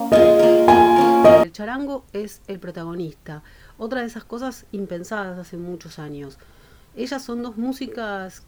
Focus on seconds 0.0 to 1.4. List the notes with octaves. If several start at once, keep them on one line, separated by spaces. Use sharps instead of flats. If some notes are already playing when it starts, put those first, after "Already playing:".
Already playing: A#3 C#4
G#3 F4 G#4 D#5
A#3 F4 A#4
A#3 F4 A#4 G#5
A#3 C#4 A#4
A#3 C#4 A#4 D#5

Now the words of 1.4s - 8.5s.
el charango es el protagonista. Otra de esas cosas impensadas hace muchos años. Ellas son dos músicas